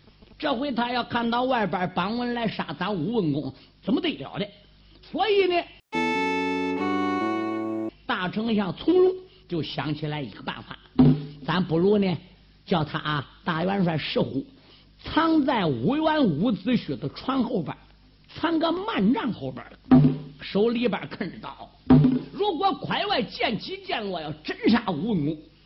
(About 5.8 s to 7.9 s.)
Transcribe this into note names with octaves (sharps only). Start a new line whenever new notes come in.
E2 A4
F#2
G2 F#4
A2